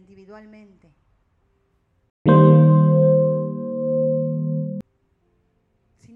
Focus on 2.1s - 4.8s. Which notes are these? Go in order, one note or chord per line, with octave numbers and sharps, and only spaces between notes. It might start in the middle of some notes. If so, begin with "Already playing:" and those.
D#3 G3 A#3 C5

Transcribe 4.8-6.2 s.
sin